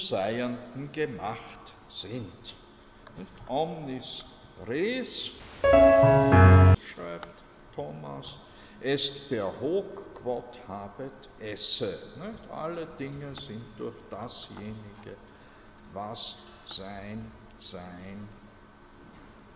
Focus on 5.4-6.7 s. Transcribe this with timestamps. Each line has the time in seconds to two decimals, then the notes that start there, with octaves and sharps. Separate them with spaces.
5.64 C#5
5.73 C#4 E5
6.03 C#3
6.32 F#2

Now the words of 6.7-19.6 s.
schreibt Thomas, est per hoc quod habet esse. Nicht? Alle Dinge sind durch dasjenige, was sein Sein